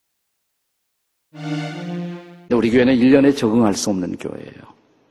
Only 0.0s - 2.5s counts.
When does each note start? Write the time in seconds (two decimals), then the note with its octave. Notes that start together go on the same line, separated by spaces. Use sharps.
1.31 D#3 D4 F5 F#5
1.67 F3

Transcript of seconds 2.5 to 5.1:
근데 우리 교회는 1년에 적응할 수 없는 교회예요.